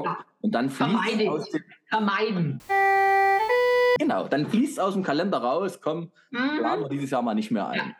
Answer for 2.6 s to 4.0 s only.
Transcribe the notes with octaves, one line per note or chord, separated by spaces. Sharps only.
G4
A4
B4